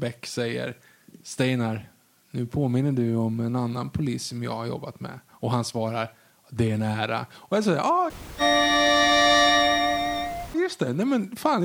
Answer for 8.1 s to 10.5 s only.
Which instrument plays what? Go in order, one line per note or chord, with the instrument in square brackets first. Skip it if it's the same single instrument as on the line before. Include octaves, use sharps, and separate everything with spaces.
[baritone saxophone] D4 [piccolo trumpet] D5 [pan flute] F5 [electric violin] A#6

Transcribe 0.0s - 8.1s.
Beck säger Steinar, nu påminner du om en annan polis som jag har jobbat med. Och han svarar det är en ära. Och jag säger, ja ah,